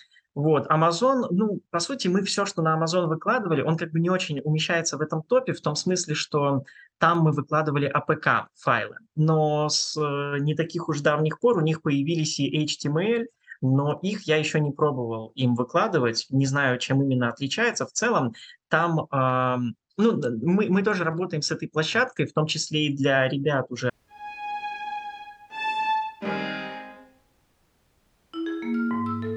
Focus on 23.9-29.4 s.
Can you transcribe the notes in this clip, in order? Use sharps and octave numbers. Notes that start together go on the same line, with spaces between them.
G#5
A5
D#3 G3 G#3 C4
E4
G#4
A#3
F6
G#2
E6
A4